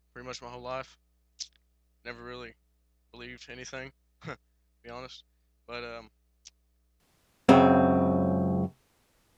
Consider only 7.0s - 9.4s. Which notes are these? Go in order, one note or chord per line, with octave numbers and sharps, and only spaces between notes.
C#2 F#2 C#3 C4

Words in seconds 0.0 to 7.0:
pretty much my whole life. Never really believed anything. to be honest. But um,